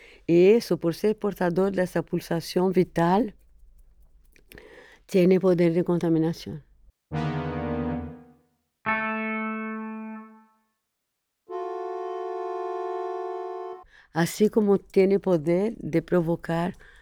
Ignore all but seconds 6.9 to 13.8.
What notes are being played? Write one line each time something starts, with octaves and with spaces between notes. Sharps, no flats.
E2 D3 D#3 A#3 B3
A3 A4
F4 F#4 A4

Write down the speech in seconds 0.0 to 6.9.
E isso, por ser portador dessa pulsação vital, tem poder de contaminação,